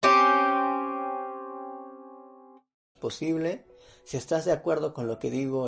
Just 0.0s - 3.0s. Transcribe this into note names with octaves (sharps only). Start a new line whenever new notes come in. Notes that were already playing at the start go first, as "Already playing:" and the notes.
C4 C#4 G4